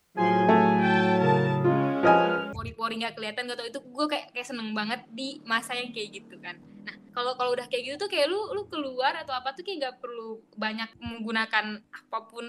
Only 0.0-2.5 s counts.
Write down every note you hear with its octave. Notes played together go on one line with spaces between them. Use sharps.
A2 F3 F#3 G#4 G#5 C6
A3 C#5
G5 A5
C#3 A#4 A5
G#3 C#4 F4
F#2 F3 B4 D#5 G#5 F6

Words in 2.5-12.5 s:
pori-pori nggak kelihatan gak tau itu gue kayak kayak seneng banget di masa yang kayak gitu kan nah kalau kalau udah kayak gitu tuh kayak lu lu keluar atau apa tuh kayak nggak perlu banyak menggunakan apa pun.